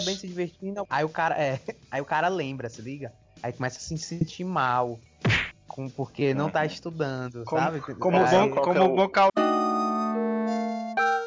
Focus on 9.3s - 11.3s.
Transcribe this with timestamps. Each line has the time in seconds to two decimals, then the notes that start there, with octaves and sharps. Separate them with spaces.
9.37 A3 D4 D#4 F#4 D#5 G5 D#6
10.15 A#4
10.46 F5
10.97 A#4 G5 E6 G6